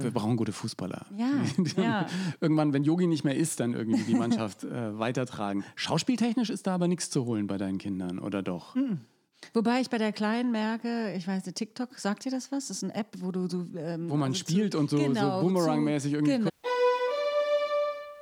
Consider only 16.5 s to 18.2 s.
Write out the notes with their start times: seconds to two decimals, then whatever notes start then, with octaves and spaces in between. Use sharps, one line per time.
16.67 B4
17.12 D5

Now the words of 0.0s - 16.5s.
wir brauchen gute Fußballer. Ja, dann ja. Irgendwann, wenn Yogi nicht mehr ist, dann irgendwie die Mannschaft äh, weitertragen. Schauspieltechnisch ist da aber nichts zu holen bei deinen Kindern, oder doch? Hm. Wobei ich bei der Kleinen merke, ich weiß nicht, TikTok, sagt dir das was? Das ist eine App, wo du so... Ähm, Wo man zu- spielt und so- so genau, Boomerang-mäßig zu- irgendwie genau.